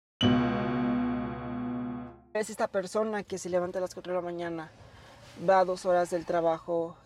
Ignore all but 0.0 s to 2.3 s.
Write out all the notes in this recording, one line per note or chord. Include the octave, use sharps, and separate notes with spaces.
C#2 B2 F#7